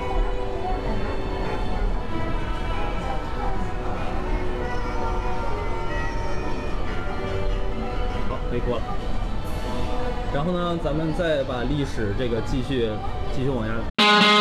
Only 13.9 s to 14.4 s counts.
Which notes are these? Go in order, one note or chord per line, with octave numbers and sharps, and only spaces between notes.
G#3
G#3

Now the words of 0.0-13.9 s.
咱们再把历史这个继续继续往下